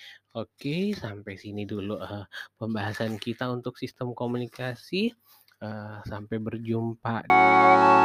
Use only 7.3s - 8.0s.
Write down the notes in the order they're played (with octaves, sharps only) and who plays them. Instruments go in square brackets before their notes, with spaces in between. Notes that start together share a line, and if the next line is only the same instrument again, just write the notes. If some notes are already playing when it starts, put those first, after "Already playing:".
Already playing: [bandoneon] A2 F#3 C#4 F#4 [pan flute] F#5
[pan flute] A5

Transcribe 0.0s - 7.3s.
Oke, sampai sini dulu uh, pembahasan kita untuk sistem komunikasi. Uh, sampai berjumpa